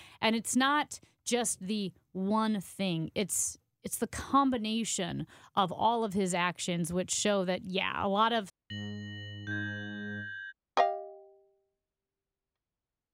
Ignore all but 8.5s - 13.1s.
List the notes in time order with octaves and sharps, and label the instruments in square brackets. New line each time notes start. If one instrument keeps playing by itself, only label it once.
[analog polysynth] G#2 [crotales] A#6 F#7
[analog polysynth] G#2 [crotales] G6 G#6
[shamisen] G4 D#5 F5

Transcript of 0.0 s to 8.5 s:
And it's not just the one thing. It's it's the combination of all of his actions which show that yeah, a lot of